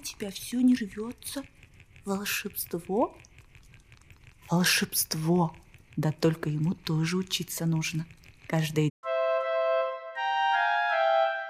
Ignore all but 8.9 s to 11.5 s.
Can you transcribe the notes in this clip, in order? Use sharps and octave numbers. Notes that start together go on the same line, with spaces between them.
C5 E5
C5 E5
G5 A#5
F5 G#5
E5 G5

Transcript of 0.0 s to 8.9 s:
тебя все не рвется. Волшебство? Волшебство. Да только ему тоже учиться нужно. Каждое